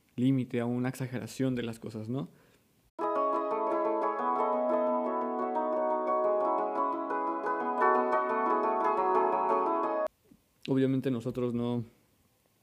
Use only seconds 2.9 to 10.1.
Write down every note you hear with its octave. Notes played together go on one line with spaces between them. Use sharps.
E4 G#4 D#5
C#4
E4 G#4 D#5
A3
E4 G#4 C#5
A3
E4 G#4 C#5
B3
E4 A4 D#5
B3
E4 A4 D#5
B3
F#4 C#5 E5
B3
F#4 C#5 E5
D#4
F#4 C#5
D#4
F#4 C#5
G#3
C#4 E4
G#3
C#4 E4
E4
G#4 B4
E4
G#4 B4
B3
F#4 A4 D#5
B3
F#4 A4 D#5
A3
E4 G#4
A3
E4 G#4
F#3
A3 C#4 G#4
F#3
A3 C#4 G#4
E4
G#4 D#5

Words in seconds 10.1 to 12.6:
Obviamente nosotros no,